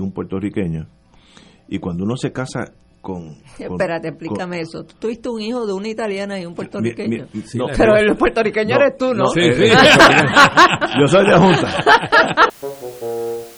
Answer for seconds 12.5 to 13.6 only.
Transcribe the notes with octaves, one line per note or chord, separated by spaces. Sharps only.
C#3
B2
A#2